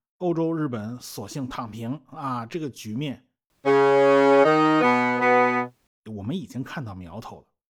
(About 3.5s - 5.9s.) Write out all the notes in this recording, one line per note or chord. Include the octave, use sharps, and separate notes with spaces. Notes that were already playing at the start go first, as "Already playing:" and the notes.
C#3 C#4
D#3 D#4
B2 B3
B2 B3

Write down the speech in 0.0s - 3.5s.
欧洲、日本索性躺平啊，这个局面。